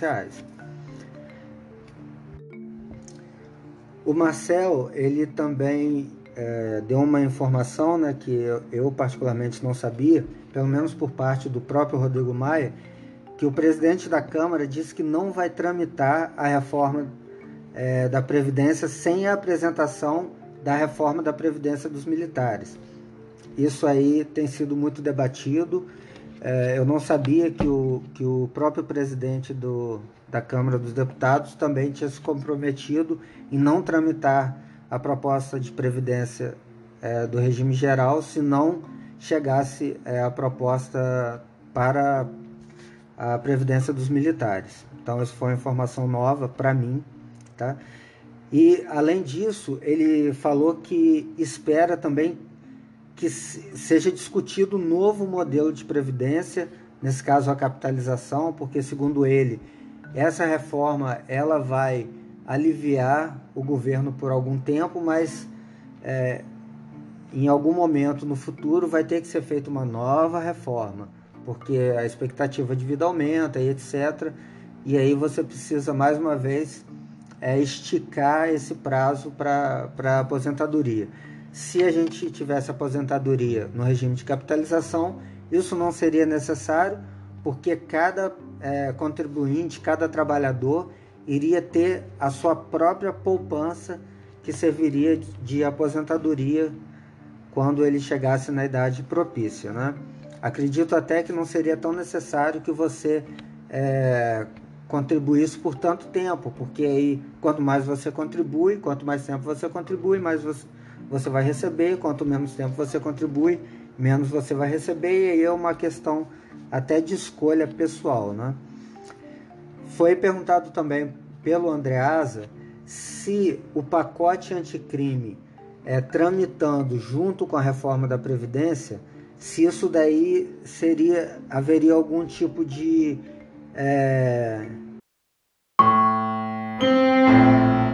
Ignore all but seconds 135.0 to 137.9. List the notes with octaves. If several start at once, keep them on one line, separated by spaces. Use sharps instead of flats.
A2 C#6
C4 G7
A#1 A2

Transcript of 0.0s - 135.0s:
reais. O Marcel, ele também é, deu uma informação né, que eu, eu particularmente não sabia, pelo menos por parte do próprio Rodrigo Maia, que o presidente da Câmara disse que não vai tramitar a reforma é, da Previdência sem a apresentação da reforma da Previdência dos militares. Isso aí tem sido muito debatido. É, eu não sabia que o, que o próprio presidente do, da Câmara dos Deputados também tinha se comprometido em não tramitar a proposta de Previdência é, do regime geral se não chegasse é, a proposta para a previdência dos militares. Então, isso foi uma informação nova para mim, tá? E, além disso, ele falou que espera também que seja discutido um novo modelo de previdência, nesse caso a capitalização, porque, segundo ele, essa reforma ela vai aliviar o governo por algum tempo, mas é, em algum momento no futuro vai ter que ser feita uma nova reforma porque a expectativa de vida aumenta e etc. E aí você precisa mais uma vez é, esticar esse prazo para a aposentadoria. Se a gente tivesse aposentadoria no regime de capitalização, isso não seria necessário, porque cada é, contribuinte, cada trabalhador iria ter a sua própria poupança que serviria de aposentadoria quando ele chegasse na idade propícia, né? Acredito até que não seria tão necessário que você é, contribuísse por tanto tempo, porque aí quanto mais você contribui, quanto mais tempo você contribui, mais você, você vai receber, quanto menos tempo você contribui, menos você vai receber, e aí é uma questão até de escolha pessoal. Né? Foi perguntado também pelo Andreasa se o pacote anticrime é, tramitando junto com a reforma da Previdência se isso daí seria haveria algum tipo de é,